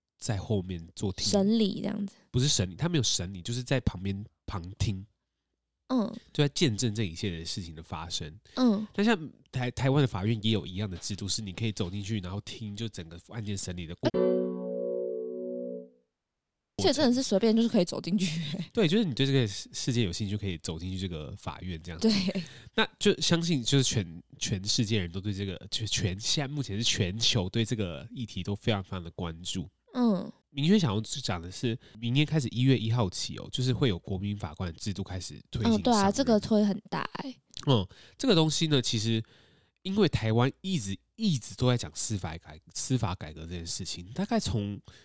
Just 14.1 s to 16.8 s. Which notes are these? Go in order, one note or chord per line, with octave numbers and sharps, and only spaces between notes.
F#3 B3 F#4 A4 B4 C#5